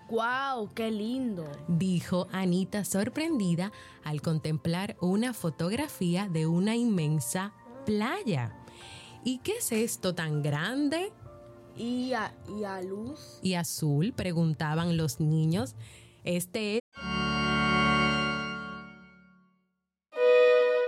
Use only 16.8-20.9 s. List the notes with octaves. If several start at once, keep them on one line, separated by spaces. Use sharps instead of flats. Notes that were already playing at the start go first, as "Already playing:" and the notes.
D2 F#3 C#5 C#6 F6 G6
B4 D#5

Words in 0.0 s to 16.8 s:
¡Guau! ¡Qué lindo! dijo Anita sorprendida al contemplar una fotografía de una inmensa playa. ¿Y qué es esto tan grande ¿Y a, y a luz? y azul? preguntaban los niños. Este